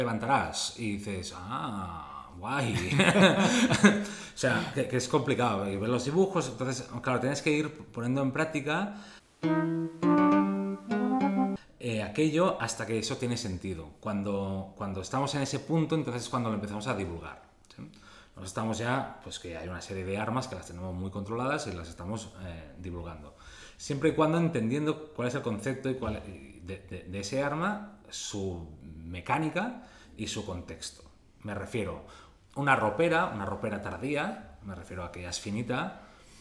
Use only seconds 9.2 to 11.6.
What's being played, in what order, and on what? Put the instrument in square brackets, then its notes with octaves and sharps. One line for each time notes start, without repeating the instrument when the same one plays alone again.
[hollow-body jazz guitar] E3 [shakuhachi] D#4
[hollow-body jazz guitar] F3 [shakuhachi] D4
[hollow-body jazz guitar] F#3
G3
[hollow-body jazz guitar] G#3 [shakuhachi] A#3
[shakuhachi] B3
C4
[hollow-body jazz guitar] G3 [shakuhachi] C#4
[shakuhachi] C4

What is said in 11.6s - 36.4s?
eh, aquello hasta que eso tiene sentido. Cuando, cuando estamos en ese punto, entonces es cuando lo empezamos a divulgar. ¿sí? Nosotros estamos ya, pues que hay una serie de armas que las tenemos muy controladas y las estamos eh, divulgando. Siempre y cuando entendiendo cuál es el concepto y cuál, de, de- de ese arma, su mecánica y su contexto. Me refiero, una ropera, una ropera tardía, me refiero a que es finita,